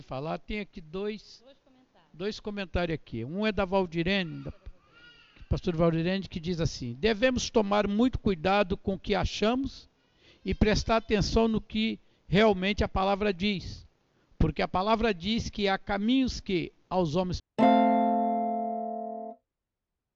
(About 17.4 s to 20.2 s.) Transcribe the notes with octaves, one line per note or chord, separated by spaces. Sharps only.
A3 C4 F5